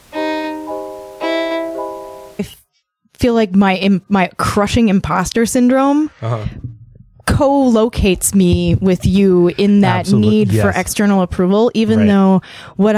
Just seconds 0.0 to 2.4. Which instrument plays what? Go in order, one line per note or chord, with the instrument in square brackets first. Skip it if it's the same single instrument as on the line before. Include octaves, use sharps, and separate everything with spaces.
[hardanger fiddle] D#4 [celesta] G4 C5 D#5 G#5 B5
[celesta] G4 C5 D#5 G#5 B5
[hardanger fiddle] E4 [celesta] G4 C5 D#5 G#5 B5
[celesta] G4 C5 D#5 G#5 B5